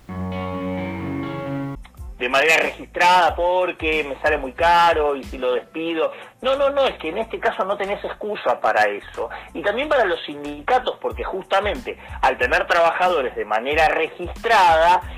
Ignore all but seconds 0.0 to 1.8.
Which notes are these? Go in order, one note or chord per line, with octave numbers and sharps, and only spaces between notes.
F#2
C#4
F#2
E3
C#3
C#4
C#3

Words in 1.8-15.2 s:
de manera registrada porque me sale muy caro y si lo despido. No, no, no, es que en este caso no tenés excusa para eso. Y también para los sindicatos, porque justamente al tener trabajadores de manera registrada,